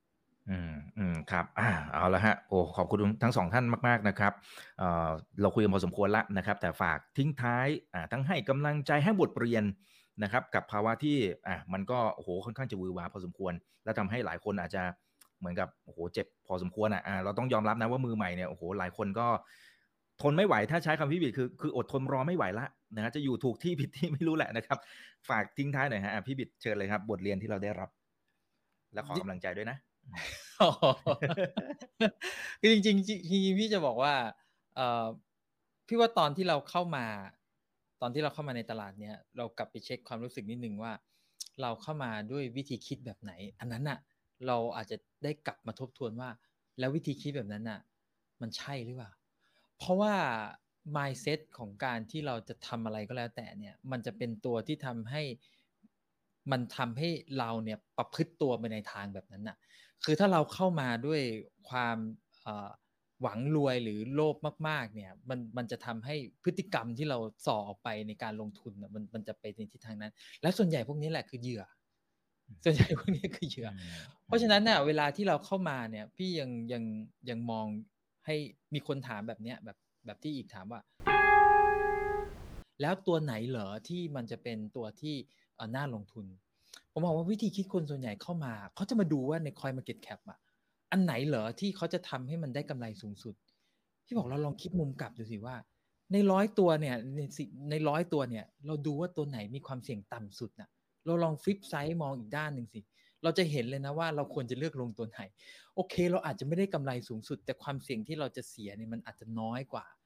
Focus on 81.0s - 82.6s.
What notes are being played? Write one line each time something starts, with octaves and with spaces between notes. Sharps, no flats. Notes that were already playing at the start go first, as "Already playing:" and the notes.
G4 G#4 G#5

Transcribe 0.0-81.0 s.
อืมอืมครับ อ่า เอาละฮะ โอ้ ขอบคุณทั้งสองท่านมาก ๆ นะครับเอ่อเราคุยกันพอสมควรละนะครับ แต่ฝากทิ้งท้าย อ่า ทั้งให้กำลังใจให้บทเรียนนะครับ กับภาวะที่อะมันก็ โอ้โห ค่อนข้างจะวือวาพอสมควรแล้วทำให้หลายคนอาจจะเหมือนกับโอ้โหเจ็บพอสมควรอะเราต้องยอมรับนะว่ามือใหม่เนี่ยโอ้โหหลายคนก็ทนไม่ไหวถ้าใช้คำพิบิดคือคืออดทนรอไม่ไหวละนะฮะจะอยู่ถูกที่ผิดที่ไม่รู้แหละนะครับฝากทิ้งท้ายหน่อยฮะพี่บิดเชิญเลยครับ บทเรียนที่เราได้รับและขอกำลังใจด้วยนะคือจริงจริงพี่จะบอกว่าเออพี่ว่าตอนที่เราเข้ามาตอนที่เราเข้ามาในตลาดเนี้ยเรากลับไปเช็คความรู้สึกนิดนึงว่าเราเข้ามาด้วยวิธีคิดแบบไหน อันนั้นอะเราอาจจะได้กลับมาทบทวนว่าแล้ววิธีคิดแบบนั้นน่ะมันใช่หรือเปล่าเพราะว่า mindset ของการที่เราจะทำอะไรก็แล้วแต่เนี่ย มันจะเป็นตัวที่ทำให้ มันทำให้เราเนี่ยประพฤติตัวไปในทางแบบนั้นน่ะคือถ้าเราเข้ามาด้วยความหวังรวยหรือโลภมาก ๆ เนี่ย มันมันจะทำให้พฤติกรรมที่เราส่อออกไปในการลงทุนมันมันจะไปในทิศทางนั้น และส่วนใหญ่พวกนี้แหละคือเหยื่อส่วนใหญ่พวกนี้คือเหยื่อเพราะฉะนั้นเนี่ยเวลาที่เราเข้ามาเนี่ย พี่ยังยังยังมองให้มีคนถามแบบเนี้ยแบบแบบที่อีกถามว่า